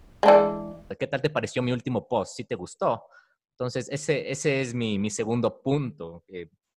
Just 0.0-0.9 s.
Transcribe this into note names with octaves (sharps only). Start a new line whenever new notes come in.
E3 G#3 D4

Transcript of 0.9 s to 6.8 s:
¿Qué tal te pareció mi último post? ¿Si te gustó? Entonces, ese, ese es mi, mi segundo punto.